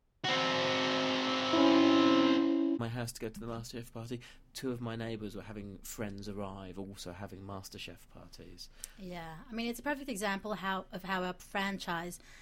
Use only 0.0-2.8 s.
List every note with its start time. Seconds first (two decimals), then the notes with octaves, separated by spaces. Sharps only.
0.24 C4 F#4
1.53 C#4 E4